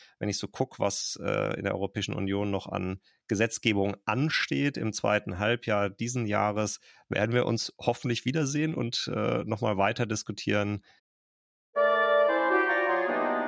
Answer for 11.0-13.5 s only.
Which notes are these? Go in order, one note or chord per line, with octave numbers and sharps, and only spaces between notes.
A3 A#4 D5
C#4 E4 C5
F#4 G4
F4 D5 A#5 C#6
F#3 F4 G#4 C6
E3 G3 A#3 B3 D4 D#4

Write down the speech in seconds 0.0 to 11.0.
wenn ich so gucke, was äh, in der Europäischen Union noch an Gesetzgebung ansteht im zweiten Halbjahr diesen Jahres, werden wir uns hoffentlich wiedersehen und äh, nochmal weiter diskutieren,